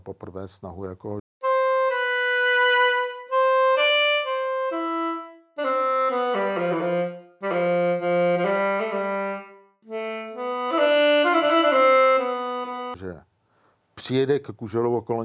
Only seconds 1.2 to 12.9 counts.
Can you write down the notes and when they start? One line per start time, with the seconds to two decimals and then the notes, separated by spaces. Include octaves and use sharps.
1.43 C5
1.90 B4
3.31 C5
3.77 D5
4.25 C5
4.71 E4
5.58 D4
5.64 C4
6.10 B3
6.35 G3
6.57 F3
6.72 E3
6.81 F3
7.42 G3
7.51 F3
7.99 F3
8.37 F3
8.45 G3
8.80 A3
8.92 G3
9.85 A3
10.32 B3
10.71 E4
10.78 D4
11.25 F4
11.33 E4
11.42 D4
11.50 E4
11.63 D4
11.72 C4
12.19 B3
12.66 B3